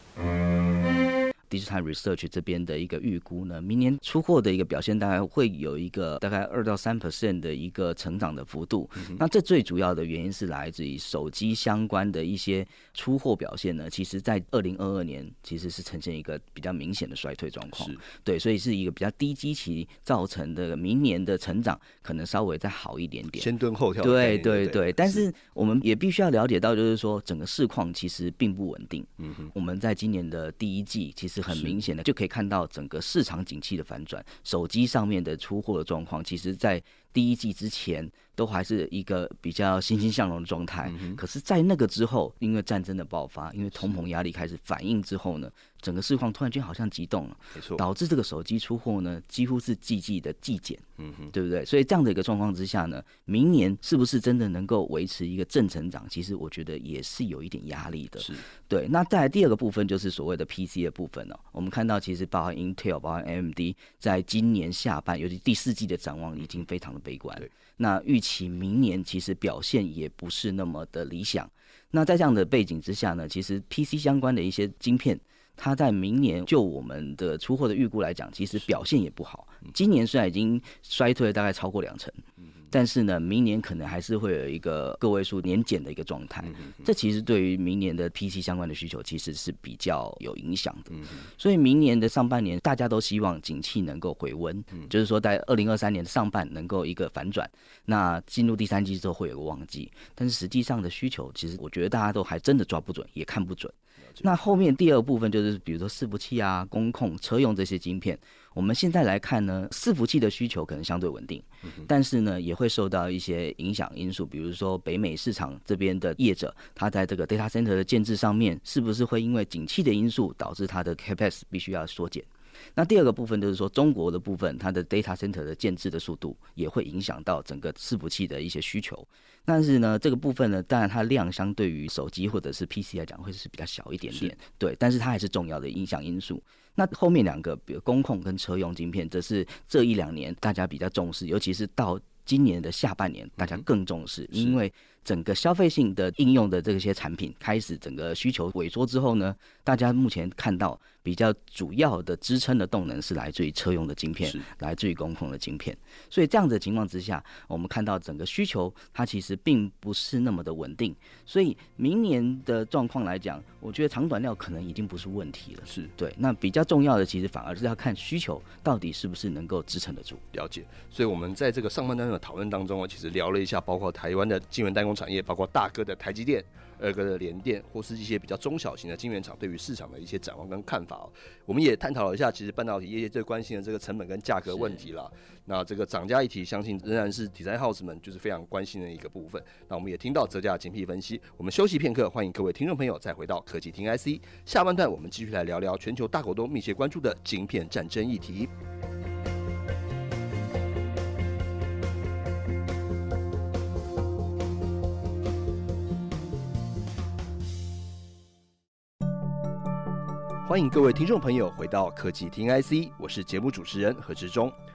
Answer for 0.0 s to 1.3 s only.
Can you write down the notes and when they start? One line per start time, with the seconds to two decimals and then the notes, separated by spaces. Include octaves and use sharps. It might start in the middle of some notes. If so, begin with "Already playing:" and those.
0.18 F2
0.85 C4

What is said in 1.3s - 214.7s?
DigiTime Research 这边的一个预估呢，明年出货的一个表现大概会有一个大概二到三 percent 的一个成长的幅度。嗯、那这最主要的原因是来自于手机相关的一些出货表现呢，其实在二零二二年其实是呈现一个比较明显的衰退状况。对，所以是一个比较低基期造成的，明年的成长可能稍微再好一点点。先蹲后跳。对对对，但是我们也必须要了解到，就是说整个市况其实并不稳定。嗯哼，我们在今年的第一季其实。很明显的就可以看到整个市场景气的反转，手机上面的出货的状况，其实在第一季之前都还是一个比较欣欣向荣的状态。可是，在那个之后，因为战争的爆发，因为通膨压力开始反应之后呢，整个市况突然间好像急动了，没错，导致这个手机出货呢几乎是季季的季减，嗯哼，对不对？所以这样的一个状况之下呢，明年是不是真的能够维持一个正成长？其实我觉得也是有一点压力的。是，对。那再来第二个部分就是所谓的 PC 的部分哦。我们看到其实包含 Intel、包含 AMD，在今年下半，尤其第四季的展望已经非常的悲观。那预期明年其实表现也不是那么的理想。那在这样的背景之下呢，其实 PC 相关的一些晶片。它在明年就我们的出货的预估来讲，其实表现也不好。今年虽然已经衰退了大概超过两成，但是呢，明年可能还是会有一个个位数年减的一个状态。这其实对于明年的 PC 相关的需求其实是比较有影响的。所以明年的上半年，大家都希望景气能够回温，就是说在二零二三年的上半能够一个反转。那进入第三季之后会有个旺季，但是实际上的需求，其实我觉得大家都还真的抓不准，也看不准。那后面第二部分就是，比如说伺服器啊、工控、车用这些晶片，我们现在来看呢，伺服器的需求可能相对稳定，但是呢，也会受到一些影响因素，比如说北美市场这边的业者，他在这个 data center 的建制上面，是不是会因为景气的因素，导致他的 CapEx 必须要缩减？那第二个部分就是说，中国的部分，它的 data center 的建制的速度也会影响到整个伺服器的一些需求。但是呢，这个部分呢，当然它量相对于手机或者是 PC 来讲，会是比较小一点点，对。但是它还是重要的影响因素。那后面两个，比如工控跟车用晶片，这是这一两年大家比较重视，尤其是到。今年的下半年大家更重视，因为整个消费性的应用的这些产品开始整个需求萎缩之后呢，大家目前看到比较主要的支撑的动能是来自于车用的晶片，来自于工控的晶片。所以这样的情况之下，我们看到整个需求它其实并不是那么的稳定。所以明年的状况来讲，我觉得长短料可能已经不是问题了。是对，那比较重要的其实反而是要看需求到底是不是能够支撑得住。了解。所以我们在这个上半段讨论当中啊，其实聊了一下，包括台湾的晶圆代工产业，包括大哥的台积电、二哥的联电，或是一些比较中小型的晶圆厂对于市场的一些展望跟看法哦。我们也探讨了一下，其实半导体业界最关心的这个成本跟价格问题了。那这个涨价议题，相信仍然是 Design House 们就是非常关心的一个部分。那我们也听到折价的精辟分析。我们休息片刻，欢迎各位听众朋友再回到科技听 IC 下半段，我们继续来聊聊全球大股东密切关注的晶片战争议题。欢迎各位听众朋友回到科技听 IC，我是节目主持人何志忠。